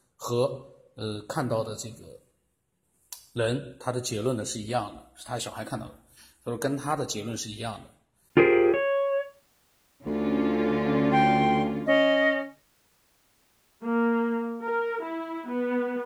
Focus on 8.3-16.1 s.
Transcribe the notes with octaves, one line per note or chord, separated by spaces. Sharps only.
F4 G4 G#4 A#4 C5
C#5
D2 D3 C#4 F4
G5 C6
C#4 D#5
A#3
A#4
E4
B3